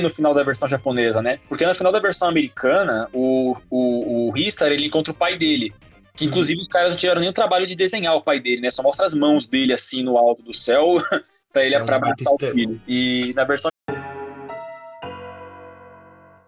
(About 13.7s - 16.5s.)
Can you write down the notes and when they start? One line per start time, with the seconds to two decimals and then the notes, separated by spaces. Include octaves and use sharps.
13.88 F1 C#3 G#5 F6 A6
14.49 E5 A#5
15.02 F#1 B4 F7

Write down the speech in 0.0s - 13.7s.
no final da versão japonesa, né? Porque no final da versão americana, o, o, o Ristar, ele encontra o pai dele. Que inclusive os caras não tiveram nem o trabalho de desenhar o pai dele, né? Só mostra as mãos dele assim no alto do céu para ele é pra matar o filho. E na versão